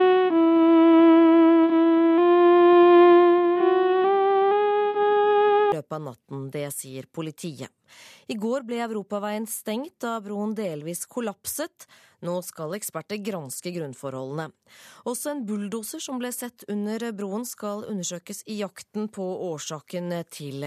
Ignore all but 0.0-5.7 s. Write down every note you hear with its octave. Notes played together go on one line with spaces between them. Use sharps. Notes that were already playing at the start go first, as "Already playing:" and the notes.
Already playing: F#4
E4
E4
F4
F#4
G4
G#4
G#4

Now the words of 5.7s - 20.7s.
løpet av natten, det sier politiet. I går ble europaveien stengt da broen delvis kollapset. Nå skal eksperter granske grunnforholdene. Også en bulldoser som ble sett under broen skal undersøkes i jakten på årsaken til